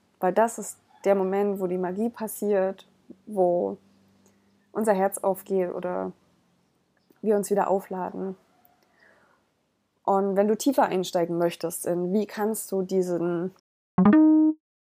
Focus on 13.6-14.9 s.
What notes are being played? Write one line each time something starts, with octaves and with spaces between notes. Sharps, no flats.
F#3
G#3
D#4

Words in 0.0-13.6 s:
Weil das ist der Moment, wo die Magie passiert, wo unser Herz aufgeht oder wir uns wieder aufladen. Und wenn du tiefer einsteigen möchtest, in wie kannst du diesen